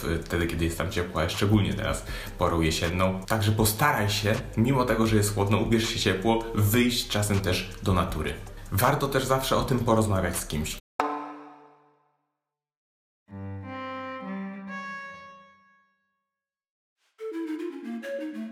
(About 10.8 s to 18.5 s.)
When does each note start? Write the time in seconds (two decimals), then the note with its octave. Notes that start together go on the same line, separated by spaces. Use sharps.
11.00 D3
13.29 G2
13.65 C4
14.24 G3
14.70 C#5
17.19 A4
17.33 E4
17.47 D#4
17.59 F4
17.71 C#4
17.84 A#3
18.03 C#5
18.20 D#4
18.34 A3